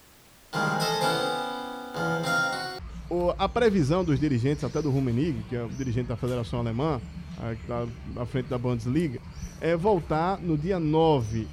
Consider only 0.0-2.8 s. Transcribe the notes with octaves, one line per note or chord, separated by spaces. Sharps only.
D#3 F3 G3 G#3
A4 C5 D#5 E5 G#5
B3 C#4 E4 G4 C5
E2 F3
C4 D#4 F5
F#4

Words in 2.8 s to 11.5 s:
o, a previsão dos dirigentes, até do Rummenigge, que é o dirigente da Federação Alemã, que está à frente da Bundesliga, é voltar no dia 9.